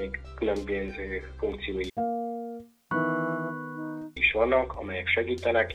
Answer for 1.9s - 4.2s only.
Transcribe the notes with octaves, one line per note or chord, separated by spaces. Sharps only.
A#3 F5
D#3 E3 B3 B5 C#6 F#6
D#4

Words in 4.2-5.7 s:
is vannak, amelyek segítenek,